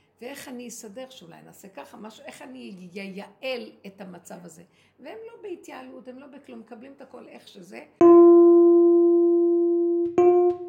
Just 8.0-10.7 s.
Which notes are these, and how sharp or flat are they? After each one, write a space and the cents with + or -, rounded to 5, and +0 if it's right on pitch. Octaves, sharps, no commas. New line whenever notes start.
F4 -30
F4 +25